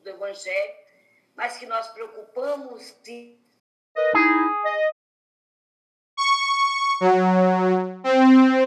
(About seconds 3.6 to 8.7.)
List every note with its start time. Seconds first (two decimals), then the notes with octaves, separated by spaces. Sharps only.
3.96 A#4 B4 D#5
4.14 D#4 E4 G#4
4.65 D#5
6.17 C#6
7.01 F#3
8.04 C4